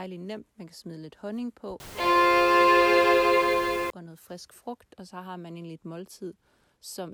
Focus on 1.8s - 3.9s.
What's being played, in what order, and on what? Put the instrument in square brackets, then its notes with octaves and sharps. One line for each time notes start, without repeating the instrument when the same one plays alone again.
[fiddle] F4 [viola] G#4 C5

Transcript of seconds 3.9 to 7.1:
og noget frisk frugt, og så har man egentlig et måltid, som